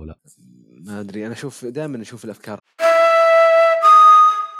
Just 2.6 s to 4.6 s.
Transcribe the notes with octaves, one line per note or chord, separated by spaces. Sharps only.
E5
D#6